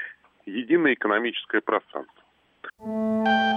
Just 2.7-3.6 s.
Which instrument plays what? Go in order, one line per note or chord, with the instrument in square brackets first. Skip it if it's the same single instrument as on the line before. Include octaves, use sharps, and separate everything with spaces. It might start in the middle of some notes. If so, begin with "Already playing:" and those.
[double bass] A3
[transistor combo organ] G5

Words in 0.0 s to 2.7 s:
единое экономическое пространство.